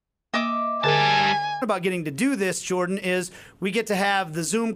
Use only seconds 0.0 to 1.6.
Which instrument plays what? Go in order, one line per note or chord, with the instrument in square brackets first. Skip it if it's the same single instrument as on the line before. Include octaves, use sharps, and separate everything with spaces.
[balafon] A#3 [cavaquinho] D#5 E5 D6
[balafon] D3 G#4 A#4 [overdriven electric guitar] G3 A5 [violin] G#5